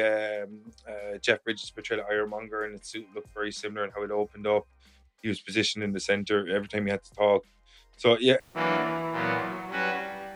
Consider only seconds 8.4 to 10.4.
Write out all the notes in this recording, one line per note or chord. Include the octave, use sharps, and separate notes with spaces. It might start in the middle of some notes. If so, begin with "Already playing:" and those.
E3 F#3 A#3 D4
E3
A#2 F#3 B3
F#3
F#3 G3 C#4 F#4 B4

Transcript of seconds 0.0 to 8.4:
um, uh, Jeff Bridges portrayed Ironmonger, and its suit looked very similar and how it opened up. He was positioned in the center every time he had to talk. So yeah,